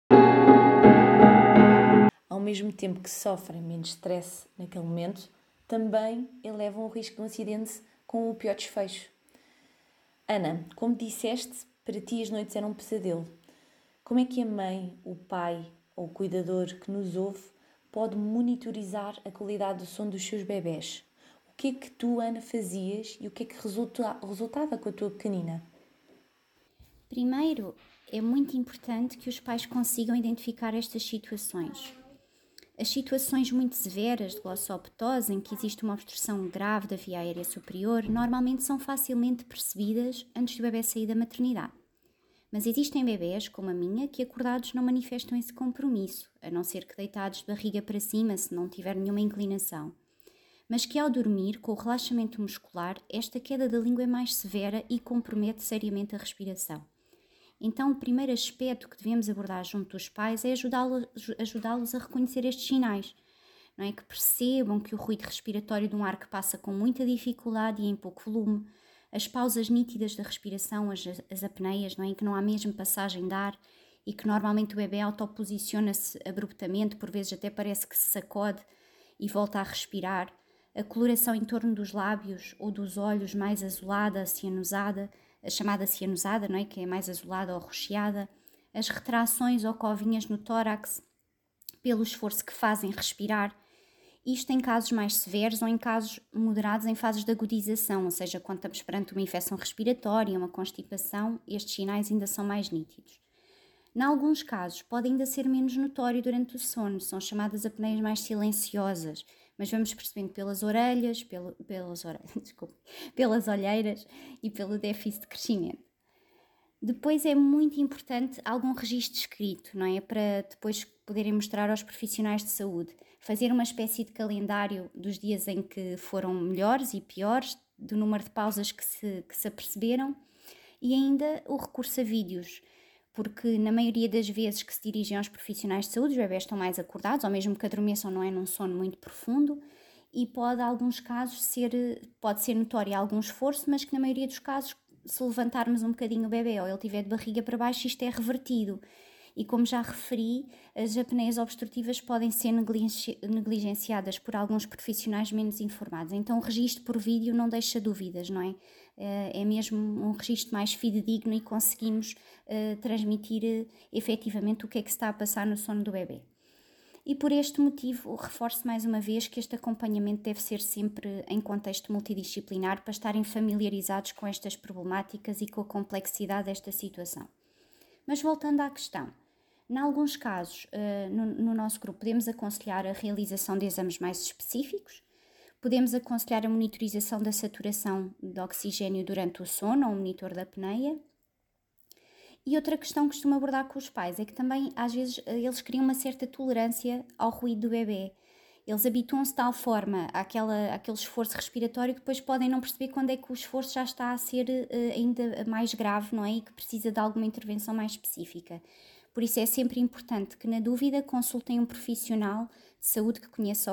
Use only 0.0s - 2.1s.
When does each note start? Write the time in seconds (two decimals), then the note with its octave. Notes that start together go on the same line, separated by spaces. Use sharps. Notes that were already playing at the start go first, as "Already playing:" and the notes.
0.11 B2 G3 A#3 C#4 G#4
0.47 B2 G3 A#3 C#4 G#4
0.83 C#2 B2 A#3 D#4 G#4
1.19 C#2 B2 A#3 D#4 G#4
1.56 C#2 B2 G#3
1.93 B2 G#3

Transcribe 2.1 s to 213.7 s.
ao mesmo tempo que sofrem menos stress naquele momento, também elevam o risco de um acidente com o pior desfecho. Ana, como disseste, para ti as noites eram um pesadelo. Como é que a mãe, o pai ou o cuidador que nos ouve pode monitorizar a qualidade do sono dos seus bebés? O que é que tu, Ana, fazias e o que é que resulta, resultava com a tua pequenina? Primeiro, é muito importante que os pais consigam identificar estas situações. As situações muito severas de glossoptose, em que existe uma obstrução grave da via aérea superior, normalmente são facilmente percebidas antes do bebê sair da maternidade. Mas existem bebés, como a minha, que acordados não manifestam esse compromisso, a não ser que deitados de barriga para cima se não tiver nenhuma inclinação mas que ao dormir, com o relaxamento muscular, esta queda da língua é mais severa e compromete seriamente a respiração. Então, o primeiro aspecto que devemos abordar junto dos pais é ajudá-los ajudá a reconhecer estes sinais. Não é que percebam que o ruído respiratório de um ar que passa com muita dificuldade e em pouco volume, as pausas nítidas da respiração, as, as apneias, não é? que não há mesmo passagem de ar e que normalmente o bebê autoposiciona-se abruptamente, por vezes até parece que se sacode e volta a respirar a coloração em torno dos lábios ou dos olhos mais azulada, cianusada, a chamada cianusada, não é? que é mais azulada ou rocheada, as retrações ou covinhas no tórax, pelo esforço que fazem respirar, isto em casos mais severos ou em casos moderados em fases de agudização, ou seja, quando estamos perante uma infecção respiratória, uma constipação, estes sinais ainda são mais nítidos. Em alguns casos, pode ainda ser menos notório durante o sono, são chamadas apneias mais silenciosas, mas vamos percebendo pelas orelhas, pelo, pelas, orelhas desculpa, pelas olheiras e pelo déficit de crescimento. Depois é muito importante algum registro escrito, não é? Para depois poderem mostrar aos profissionais de saúde. Fazer uma espécie de calendário dos dias em que foram melhores e piores, do número de pausas que se, que se aperceberam e ainda o recurso a vídeos porque na maioria das vezes que se dirigem aos profissionais de saúde, os bebés estão mais acordados, ou mesmo que adormeçam não é? Num sono muito profundo, e pode, em alguns casos, ser, pode ser notório algum esforço, mas que na maioria dos casos, se levantarmos um bocadinho o bebê ou ele tiver de barriga para baixo, isto é revertido e como já referi, as apneias obstrutivas podem ser negligenciadas por alguns profissionais menos informados. Então, o registro por vídeo não deixa dúvidas, não é? Eh, é mesmo um registro mais fidedigno e conseguimos uh, transmitir uh, efetivamente o que é que está a passar no sono do bebê. E por este motivo, reforço mais uma vez que este acompanhamento deve ser sempre em contexto multidisciplinar para estarem familiarizados com estas problemáticas e com a complexidade desta situação. Mas voltando à questão, em alguns casos, uh, no, no, nosso grupo, podemos aconselhar a realização de exames mais específicos, podemos aconselhar a monitorização da saturação de oxigênio durante o sono, ou um monitor da apneia. E outra questão que costumo abordar com os pais é que também, às vezes, eles criam uma certa tolerância ao ruído do bebê. Eles habituam-se de tal forma àquela, àquele esforço respiratório que depois podem não perceber quando é que o esforço já está a ser uh, ainda mais grave, não é? E que precisa de alguma intervenção mais específica. Por isso é sempre importante que, na dúvida, consultem um profissional de saúde que conheça